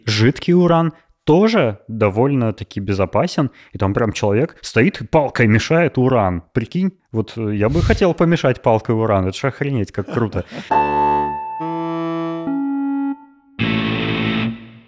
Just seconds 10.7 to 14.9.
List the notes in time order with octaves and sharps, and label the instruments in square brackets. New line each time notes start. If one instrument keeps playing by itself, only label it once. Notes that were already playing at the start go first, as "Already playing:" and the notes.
[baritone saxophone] D2 [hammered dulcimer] A5
[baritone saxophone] E3
[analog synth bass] C#4
[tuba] A1 [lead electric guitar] A#2 A3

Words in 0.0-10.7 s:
жидкий уран тоже довольно-таки безопасен, и там прям человек стоит и палкой мешает уран. Прикинь, вот э, я бы хотел помешать палкой уран, это же охренеть, как круто.